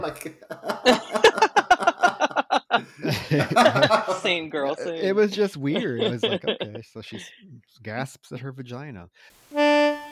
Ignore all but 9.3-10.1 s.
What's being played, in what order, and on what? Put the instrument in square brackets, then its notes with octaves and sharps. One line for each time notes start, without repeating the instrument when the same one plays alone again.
[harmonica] D4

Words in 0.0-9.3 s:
my God. same girl. Same. It was just weird. It was like, okay, so she gasps at her vagina.